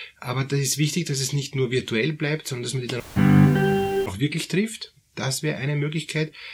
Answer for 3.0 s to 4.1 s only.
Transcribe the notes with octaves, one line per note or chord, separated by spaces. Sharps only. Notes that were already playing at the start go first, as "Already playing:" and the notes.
G2 D3 G3 B3
G4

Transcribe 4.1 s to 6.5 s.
auch wirklich trifft. Das wäre eine Möglichkeit.